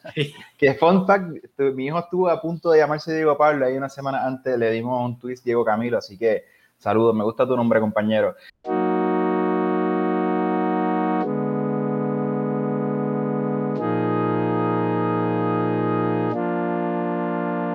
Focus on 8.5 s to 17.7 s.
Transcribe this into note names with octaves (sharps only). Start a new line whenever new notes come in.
F#3 A#3 D#4 F#4
D3 G#3 B3
A#2 F3 A#3 D#4 G#4
F3 A#3 D4 F4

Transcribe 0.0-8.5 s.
que fun fact, mi hijo estuvo a punto de llamarse Diego Pablo, ahí una semana antes le dimos un twist Diego Camilo, así que saludos, me gusta tu nombre, compañero.